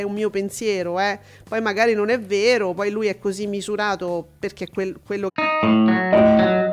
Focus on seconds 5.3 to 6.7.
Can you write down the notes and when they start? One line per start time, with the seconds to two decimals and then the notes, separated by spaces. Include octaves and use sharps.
5.38 D#4
5.63 A2
5.88 F#3
6.13 A2 D#5
6.39 F#3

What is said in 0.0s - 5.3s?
un mio pensiero, eh. Poi magari non è vero, poi lui è così misurato perché quel- quello